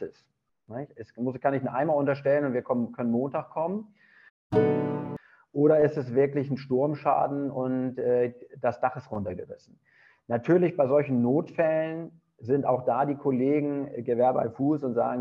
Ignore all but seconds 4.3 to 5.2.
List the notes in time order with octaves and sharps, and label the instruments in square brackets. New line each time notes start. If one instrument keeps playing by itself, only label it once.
[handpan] A#2 F#3 F#5 [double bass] D3 B3 [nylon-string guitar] D#4 A4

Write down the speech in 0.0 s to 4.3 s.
es. Es muss, kann ich einen Eimer unterstellen und wir kommen, können Montag kommen.